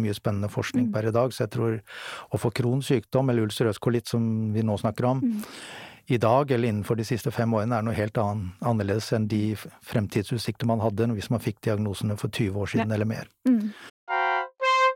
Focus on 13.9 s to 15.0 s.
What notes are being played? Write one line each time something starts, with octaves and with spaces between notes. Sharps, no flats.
F#4 C5 F5 G5 A#5 B5
C5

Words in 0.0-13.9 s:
mye spennende forskning mm. per i dag. Så jeg tror å få Crohns sykdom, eller ulcerøs kolitt som vi nå snakker om, mm i dag eller innenfor de siste fem årene er noe helt annen, annerledes enn de fremtidsutsikter man hadde hvis man fikk diagnosene for 20 år siden ja. eller mer. Mm.